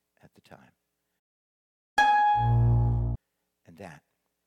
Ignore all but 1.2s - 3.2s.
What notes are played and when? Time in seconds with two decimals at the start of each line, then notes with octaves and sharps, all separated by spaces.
1.98 G#5
2.37 A#1